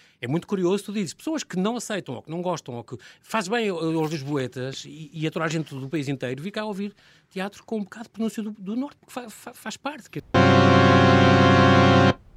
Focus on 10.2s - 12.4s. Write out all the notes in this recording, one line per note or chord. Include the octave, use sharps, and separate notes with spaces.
G2 C3 F#3 C4 C#4 F4